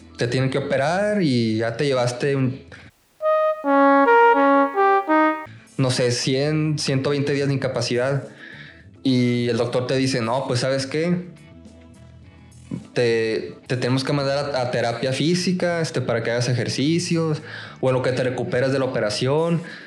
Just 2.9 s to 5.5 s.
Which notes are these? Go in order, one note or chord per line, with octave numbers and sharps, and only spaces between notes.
D#5
C#4
A#4
C#4
G4
D#4